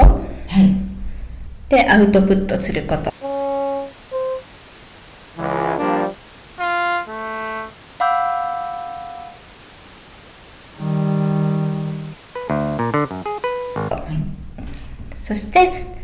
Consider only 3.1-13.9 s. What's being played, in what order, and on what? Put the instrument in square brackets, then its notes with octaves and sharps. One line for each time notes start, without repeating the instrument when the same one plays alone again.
[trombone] C#4
C5
[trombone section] C#2 E3
F3 G3 A#3 D4
[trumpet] F4
A3
[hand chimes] F5 F#5 B5 D6 E6 G6
[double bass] D#3 G3
[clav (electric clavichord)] B4
D2
A#2
D3
F#2
G#4
B4
G#1